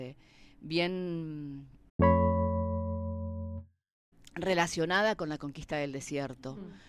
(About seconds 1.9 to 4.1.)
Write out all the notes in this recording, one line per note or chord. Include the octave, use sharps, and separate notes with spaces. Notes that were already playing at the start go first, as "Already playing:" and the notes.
F2 A3 C#5 B5